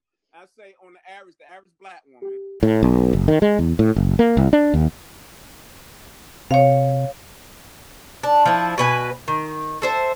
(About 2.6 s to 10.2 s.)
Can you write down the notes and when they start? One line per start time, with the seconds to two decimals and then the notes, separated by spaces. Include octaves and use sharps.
2.63 A2
2.83 B1
3.13 F#1
3.28 D#3
3.42 G#3
3.59 E2
3.79 A2
3.96 F#1
4.19 A#3
4.37 C2
4.53 D4
4.74 D#2
6.51 C3 C#5 F5
8.23 D4
8.46 F3 E4
8.78 B2 B4 G#5
9.28 D#3
9.82 A4 C5 E5